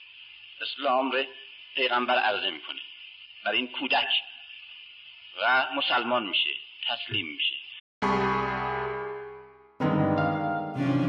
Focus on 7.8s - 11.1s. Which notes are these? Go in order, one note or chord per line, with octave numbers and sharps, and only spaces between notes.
C2 G3 G#4 A5 B5 C#6
G2 D3 D#3 G#3 B3
F5 F6
C3 E3 F3 C#4 D4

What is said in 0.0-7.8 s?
اسلام را پیغمبر عرضه می‌کنه. بر این کودک و مسلمان میشه تسلیم میشه